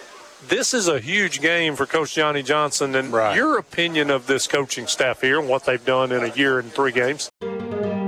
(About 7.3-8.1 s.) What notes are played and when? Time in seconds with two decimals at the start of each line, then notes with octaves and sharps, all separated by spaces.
7.41 G3 A#3
7.60 A#3
7.71 G#3
7.83 G3 A#3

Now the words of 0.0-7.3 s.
This is a huge game for Coach Johnny Johnson, and your opinion of this coaching staff here and what they've done in a year and three games.